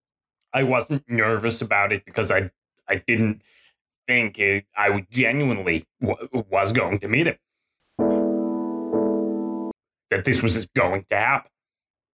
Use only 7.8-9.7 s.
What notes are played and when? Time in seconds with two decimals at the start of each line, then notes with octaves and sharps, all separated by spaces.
7.99 G#3 B3 E4 A4 D5
8.92 G#3 B3 E4 A4 D5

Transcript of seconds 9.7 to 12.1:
That this was going to happen.